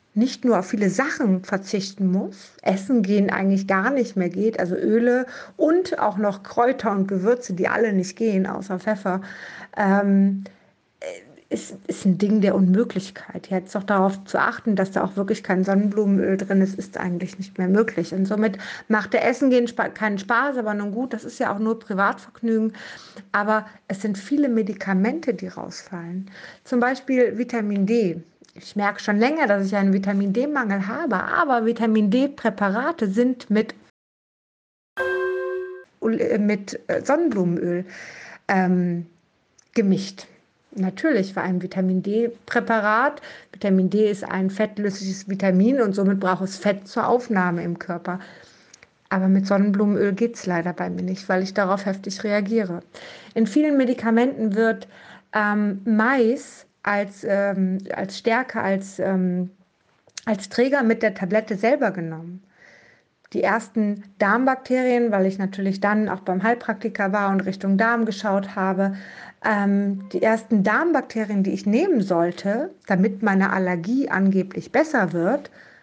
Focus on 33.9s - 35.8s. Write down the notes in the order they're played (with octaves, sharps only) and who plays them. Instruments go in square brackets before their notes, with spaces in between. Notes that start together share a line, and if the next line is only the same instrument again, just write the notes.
[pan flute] F#4 [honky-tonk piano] C5 G6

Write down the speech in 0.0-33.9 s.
nicht nur auf viele Sachen verzichten muss, Essen gehen eigentlich gar nicht mehr geht, also Öle und auch noch Kräuter und Gewürze, die alle nicht gehen, außer Pfeffer. Ähm, ist, ist ein Ding der Unmöglichkeit. Jetzt auch darauf zu achten, dass da auch wirklich kein Sonnenblumenöl drin ist, ist eigentlich nicht mehr möglich. Und somit macht der Essen gehen keinen Spaß, aber nun gut, das ist ja auch nur Privatvergnügen. Aber es sind viele Medikamente, die rausfallen. Zum Beispiel Vitamin D. Ich merke schon länger, dass ich einen Vitamin D-Mangel habe, aber Vitamin D-Präparate sind mit,